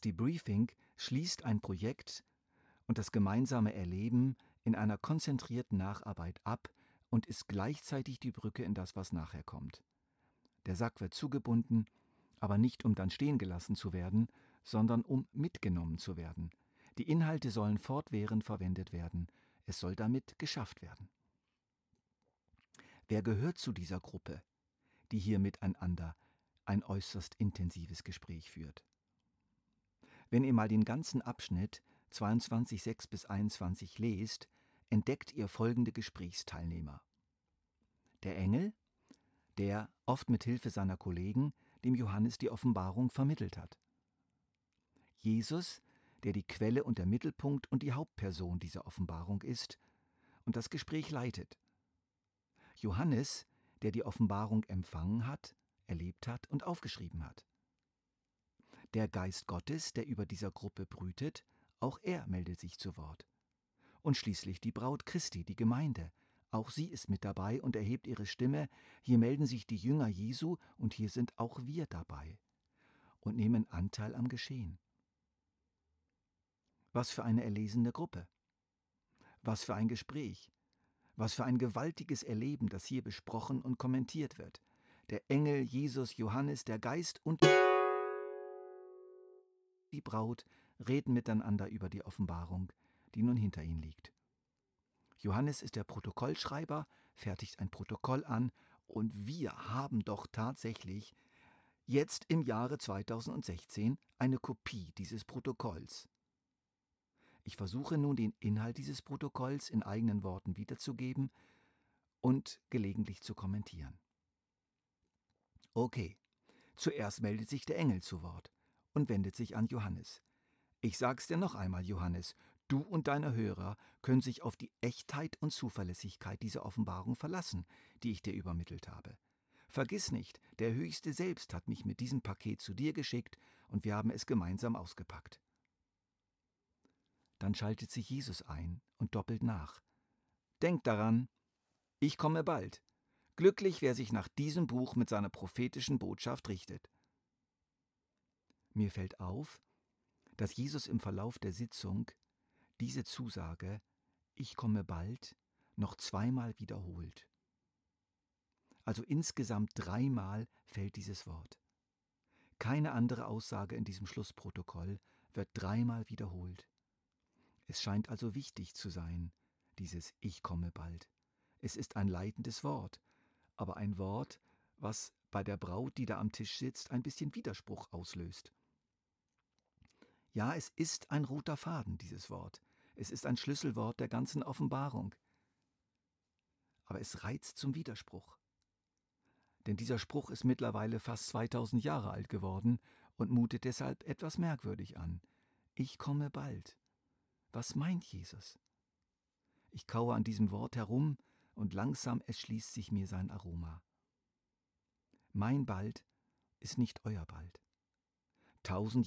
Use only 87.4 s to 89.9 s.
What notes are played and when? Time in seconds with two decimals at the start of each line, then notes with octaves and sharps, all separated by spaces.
87.42 F#4 G#4 B4 C#5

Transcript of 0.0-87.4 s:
Debriefing schließt ein Projekt und das gemeinsame Erleben in einer konzentrierten Nacharbeit ab und ist gleichzeitig die Brücke in das, was nachher kommt. Der Sack wird zugebunden, aber nicht um dann stehen gelassen zu werden, sondern um mitgenommen zu werden. Die Inhalte sollen fortwährend verwendet werden, es soll damit geschafft werden. Wer gehört zu dieser Gruppe, die hier miteinander ein äußerst intensives Gespräch führt? Wenn ihr mal den ganzen Abschnitt 22,6 bis 21 lest, entdeckt ihr folgende Gesprächsteilnehmer. Der Engel, der oft mit Hilfe seiner Kollegen dem Johannes die Offenbarung vermittelt hat. Jesus, der die Quelle und der Mittelpunkt und die Hauptperson dieser Offenbarung ist und das Gespräch leitet. Johannes, der die Offenbarung empfangen hat, erlebt hat und aufgeschrieben hat. Der Geist Gottes, der über dieser Gruppe brütet, auch er meldet sich zu Wort. Und schließlich die Braut Christi, die Gemeinde, auch sie ist mit dabei und erhebt ihre Stimme, hier melden sich die Jünger Jesu und hier sind auch wir dabei und nehmen Anteil am Geschehen. Was für eine erlesene Gruppe. Was für ein Gespräch. Was für ein gewaltiges Erleben, das hier besprochen und kommentiert wird. Der Engel, Jesus, Johannes, der Geist und